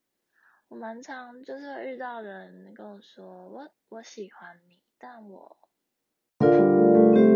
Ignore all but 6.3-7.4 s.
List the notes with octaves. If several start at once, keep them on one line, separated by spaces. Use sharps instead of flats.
D3 D4 F4 A#4 D5 F5
G3
A3
A3
A3 C4 G4 C5 E5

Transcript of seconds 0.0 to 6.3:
我蛮常就是遇到人跟我说，我我喜欢你，但我